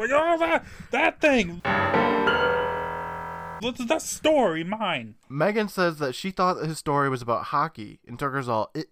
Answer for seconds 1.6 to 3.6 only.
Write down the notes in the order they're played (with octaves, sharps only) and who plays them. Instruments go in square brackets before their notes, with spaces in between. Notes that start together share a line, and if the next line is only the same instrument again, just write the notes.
[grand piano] F#1 G2
D3 G3 A#3 A4
E1 B3 F6 F#7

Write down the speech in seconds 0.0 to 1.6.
Like, oh, that, that thing.